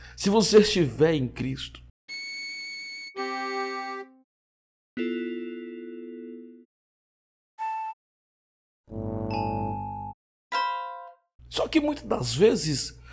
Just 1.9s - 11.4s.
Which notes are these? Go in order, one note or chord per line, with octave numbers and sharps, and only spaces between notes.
C#7
C4 G4 C#7
B3 E4 F4 A4
A5
G1 A2
G#5 A5
C5 F5 B5